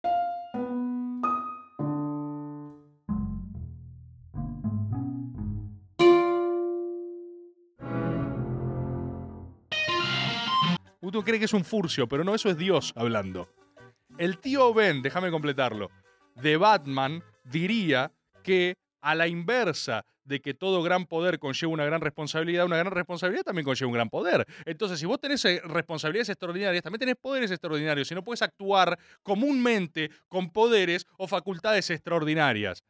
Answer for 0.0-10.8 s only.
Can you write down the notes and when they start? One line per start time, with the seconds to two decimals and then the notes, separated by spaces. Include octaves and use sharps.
0.04 F5
0.54 B3
1.23 D#6
1.79 D3
3.09 F#1 F#2 F#3 G#3
3.55 E1
4.34 G1 B2 D3 A#3
4.64 G#2 G#3 A3
4.90 B2 B3 C#4
5.35 F#1 G#2
5.99 F4 D5
7.81 F1 B2 E3 G#3 C#4
8.24 F1 B1 F2
9.72 D#5
9.88 F4
10.00 C2 F5
10.27 A#3
10.48 C6
10.62 E3 F3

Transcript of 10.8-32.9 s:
Uno cree que es un furcio, pero no, eso es Dios hablando. El tío Ben, déjame completarlo, de Batman diría que a la inversa de que todo gran poder conlleva una gran responsabilidad, una gran responsabilidad también conlleva un gran poder. Entonces, si vos tenés eh, responsabilidades extraordinarias, también tenés poderes extraordinarios y no puedes actuar comúnmente con poderes o facultades extraordinarias.